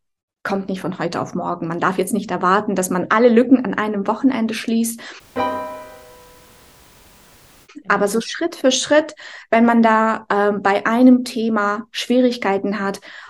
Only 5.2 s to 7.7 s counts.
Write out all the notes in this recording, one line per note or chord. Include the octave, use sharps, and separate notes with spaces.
C4 B4 D#5 G5 B5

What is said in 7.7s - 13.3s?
aber so Schritt für Schritt, wenn man da ähm, bei einem Thema Schwierigkeiten hat,